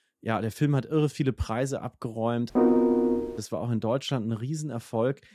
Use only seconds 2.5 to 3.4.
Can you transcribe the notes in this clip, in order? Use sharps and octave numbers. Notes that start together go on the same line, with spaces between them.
B3 C4 D#4 F4 F#4 A#4